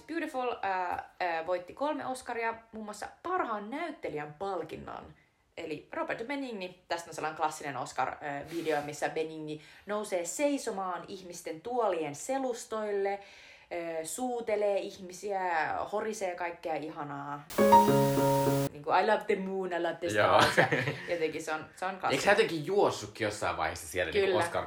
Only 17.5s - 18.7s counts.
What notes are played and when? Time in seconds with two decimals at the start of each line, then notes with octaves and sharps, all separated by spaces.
17.58 G#3 C#5
17.72 A#5
17.88 C#3
18.17 C#3
18.46 C#3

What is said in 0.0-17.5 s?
Beautiful äh, äh, voitti kolme Oscaria, muun muassa parhaan näyttelijän palkinnon. Eli Robert Benigni, tästä on sellainen klassinen Oscar-video, missä Benigni nousee seisomaan ihmisten tuolien selustoille, suutelee ihmisiä, horisee kaikkea ihanaa.